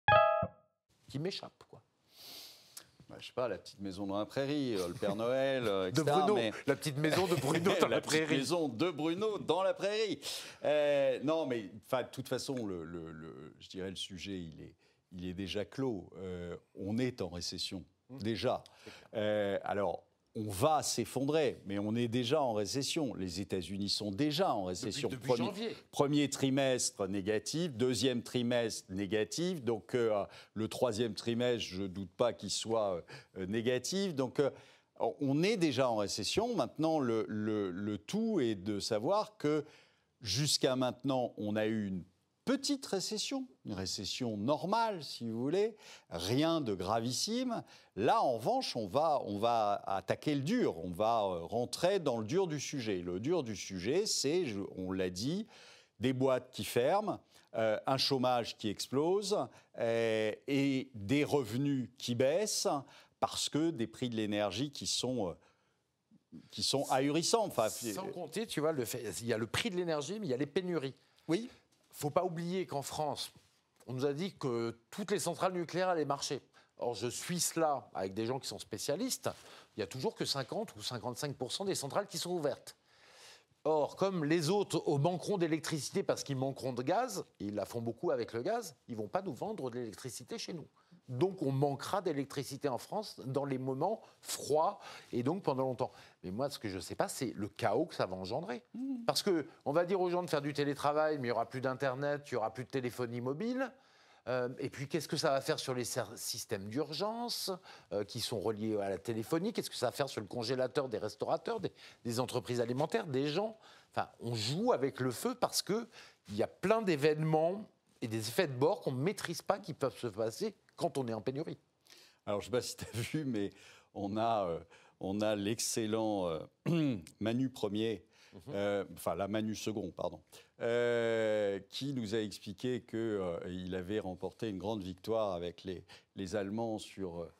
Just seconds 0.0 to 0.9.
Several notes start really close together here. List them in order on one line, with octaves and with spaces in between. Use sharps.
G#5 D#5 E5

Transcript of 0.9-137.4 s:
qui m'échappe. Quoi. Bah, je sais pas, la petite maison dans la prairie, euh, le Père Noël, etc. De Bruno, la petite maison de Bruno dans la, prairie. La petite maison de Bruno dans la prairie. Euh, non, mais de toute façon, le, le, je dirais le sujet, il est, il est déjà clos. Euh, on est en récession, mmh. déjà. Euh, alors, on va s'effondrer, mais on est déjà en récession. Les États-Unis sont déjà en récession. Depuis, premier, janvier. premier, trimestre négatif, deuxième trimestre négatif, donc euh, le troisième trimestre, je ne doute pas qu'il soit négatif. Donc on est déjà en récession. Maintenant, le, le tout est de savoir que jusqu'à maintenant, on a eu une petite récession, une récession normale, si vous voulez, rien de gravissime. Là, en revanche, on va, on va attaquer le dur, on va euh, rentrer dans le dur du sujet. Le dur du sujet, c'est, on l'a dit, des boîtes qui ferment, euh, un chômage qui explose euh, et des revenus qui baissent parce que des prix de l'énergie qui sont qui sont ahurissants. Enfin, Sans compter, tu vois, le fait, il y a le prix de l'énergie, mais il y a les pénuries. Oui. Faut pas oublier qu'en France, on nous a dit que toutes les centrales nucléaires allaient marcher. Or, je suis cela avec des gens qui sont spécialistes. Il y a toujours que 50 ou 55% des centrales qui sont ouvertes. Or, comme les autres manqueront d'électricité parce qu'ils manqueront de gaz, ils la font beaucoup avec le gaz, ils vont pas nous vendre de l'électricité chez nous. Donc on manquera d'électricité en France dans les moments froids et donc pendant longtemps. Mais moi, ce que je ne sais pas, c'est le chaos que ça va engendrer. Mmh. Parce qu'on va dire aux gens de faire du télétravail, mais il n'y aura plus d'Internet, il n'y aura plus de téléphonie mobile. Euh, et puis, qu'est-ce que ça va faire sur les systèmes d'urgence euh, qui sont reliés à la téléphonie? Qu'est-ce que ça va faire sur le congélateur des restaurateurs, des, entreprises alimentaires, des gens? Enfin, on joue avec le feu parce qu'il y a plein d'événements et des effets de bord qu'on ne maîtrise pas qui peuvent se passer quand on est en pénurie. Alors, je ne sais pas si tu as vu, mais on a, euh, on a l'excellent euh, Manu Premier, mhm. euh, enfin la Manu Second, pardon, qui nous a expliqué qu'il avait remporté une grande victoire avec les, les Allemands sur,